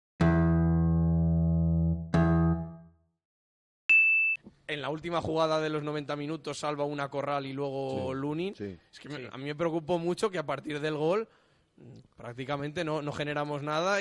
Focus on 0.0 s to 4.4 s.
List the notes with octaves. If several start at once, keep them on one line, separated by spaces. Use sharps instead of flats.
E2
E2
E7